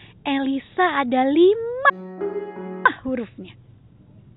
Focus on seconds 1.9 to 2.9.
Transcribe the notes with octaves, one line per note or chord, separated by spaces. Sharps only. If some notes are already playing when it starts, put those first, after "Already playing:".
Already playing: F#3
E4 G#4
F#3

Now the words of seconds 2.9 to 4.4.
hurufnya.